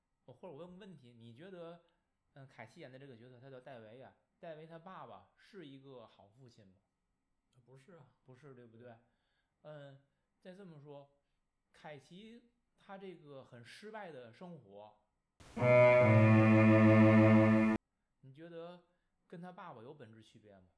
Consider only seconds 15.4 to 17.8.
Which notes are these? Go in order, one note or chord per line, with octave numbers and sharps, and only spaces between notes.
B2
A2